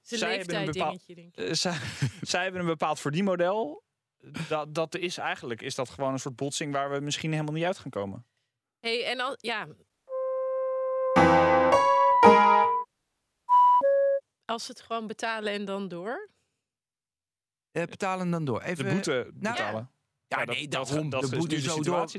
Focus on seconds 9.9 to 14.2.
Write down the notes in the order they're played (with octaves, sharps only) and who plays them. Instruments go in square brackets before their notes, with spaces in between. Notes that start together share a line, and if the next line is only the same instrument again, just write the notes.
[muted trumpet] C5
[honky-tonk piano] F2 E3
[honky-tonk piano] C#5 [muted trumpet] B5
[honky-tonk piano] G#3 G#4 A#4
[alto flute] B5
C#5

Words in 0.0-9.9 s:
Zijn Zij hebben, een bepaald, leeftijd dingetje, denk ik. eh, zij, zij hebben een bepaald verdienmodel. Dat, dat is eigenlijk is dat gewoon een soort botsing waar we misschien helemaal niet uit gaan komen. Hey, en al, ja,